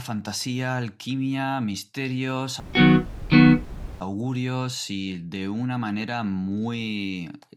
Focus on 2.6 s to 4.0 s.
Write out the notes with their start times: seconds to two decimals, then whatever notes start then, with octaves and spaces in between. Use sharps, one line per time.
2.75 D#3 F#3 B3 F#4
3.32 D#3 F#3 B3 F#4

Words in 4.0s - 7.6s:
augurios y de una manera muy,